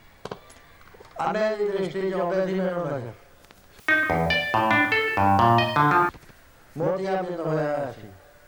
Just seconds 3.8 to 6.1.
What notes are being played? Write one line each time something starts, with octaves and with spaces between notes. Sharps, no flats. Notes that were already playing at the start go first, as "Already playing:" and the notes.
D#4
E2
D5
A2
D4
A4
G2
A#2
D#5
D3
F3